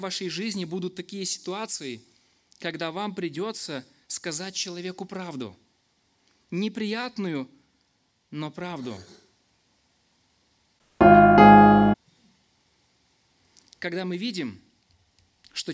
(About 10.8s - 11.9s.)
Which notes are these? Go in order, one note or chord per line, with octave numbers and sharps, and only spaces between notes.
G#1 F4
G#2 G#4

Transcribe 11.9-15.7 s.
Когда мы видим, что